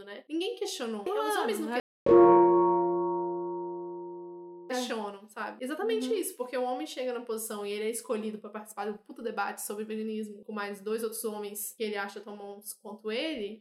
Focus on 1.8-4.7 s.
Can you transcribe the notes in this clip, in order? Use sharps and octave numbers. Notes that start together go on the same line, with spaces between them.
F4 A#4 C#5